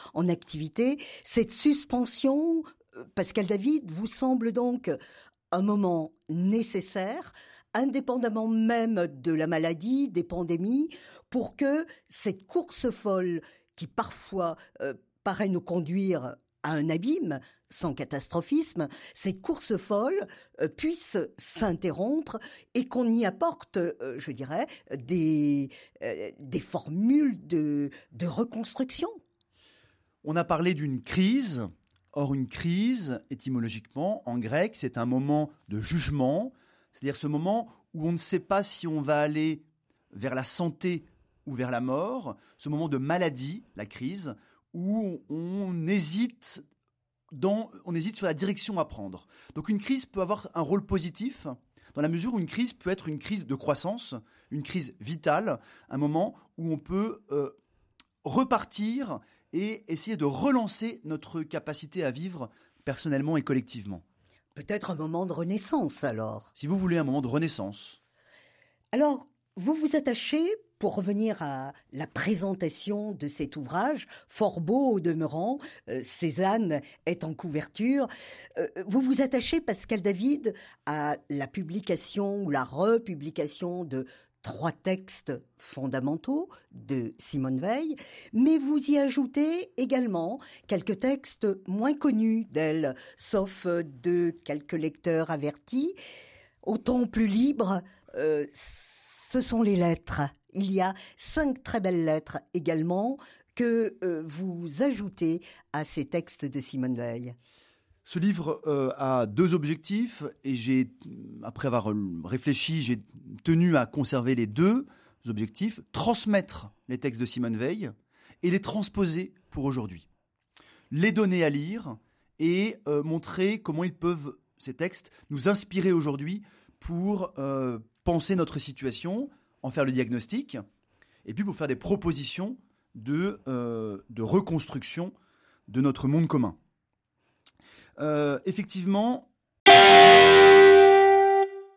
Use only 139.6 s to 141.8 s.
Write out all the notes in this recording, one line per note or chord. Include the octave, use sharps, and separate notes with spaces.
G4 F5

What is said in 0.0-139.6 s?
en activité, cette suspension, Pascal David, vous semble donc un moment nécessaire, indépendamment même de la maladie, des pandémies, pour que cette course folle qui parfois paraît nous conduire à un abîme, sans catastrophisme, cette course folle euh, puisse s'interrompre et qu'on y apporte, euh, je dirais, des, euh, des formules de, de reconstruction. On a parlé d'une crise. Or, une crise, étymologiquement, en grec, c'est un moment de jugement, c'est-à-dire ce moment où on ne sait pas si on va aller vers la santé ou vers la mort, ce moment de maladie, la crise, où on hésite sur la direction à prendre. Donc une crise peut avoir un rôle positif dans la mesure où une crise peut être une crise de croissance, une crise vitale, un moment où on peut euh, repartir et essayer de relancer notre capacité à vivre personnellement et collectivement. Peut-être un moment de renaissance alors. Si vous voulez un moment de renaissance. Alors, vous vous attachez pour revenir à la présentation de cet ouvrage, fort beau au demeurant, euh, Cézanne est en couverture, euh, vous vous attachez, Pascal David, à la publication ou la republication de trois textes fondamentaux de Simone Veil, mais vous y ajoutez également quelques textes moins connus d'elle, sauf de quelques lecteurs avertis, autant plus libres, euh, ce sont les lettres il y a cinq très belles lettres également que euh, vous ajoutez à ces textes de Simone Veil. Ce livre euh, a deux objectifs et j'ai, après avoir réfléchi, j'ai tenu à conserver les deux objectifs transmettre les textes de Simone Veil et les transposer pour aujourd'hui, les donner à lire et euh, montrer comment ils peuvent ces textes nous inspirer aujourd'hui pour penser notre situation, en faire le diagnostic, et puis pour faire des propositions euh, de reconstruction de notre monde commun. Euh, effectivement,